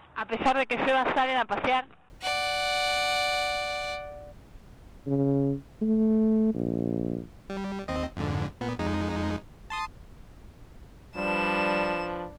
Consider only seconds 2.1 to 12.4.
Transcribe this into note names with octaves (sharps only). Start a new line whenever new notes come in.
D5 F#5
C#3
A3
A#1
G3
D#2 C4 D#5
F2 G#2 D3
A#2 B3
F2 G#3 D#4
A5 C6 D#6
F3 G3 D4 B4 E7